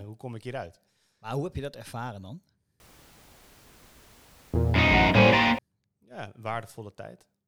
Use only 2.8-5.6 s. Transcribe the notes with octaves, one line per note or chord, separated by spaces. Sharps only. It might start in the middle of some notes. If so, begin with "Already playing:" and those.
E2 A#2
F#2 D#4
A1 F#5
A2 G3 A#3 C5 C#5 G#5
A#3 G5 A#5 C6 A6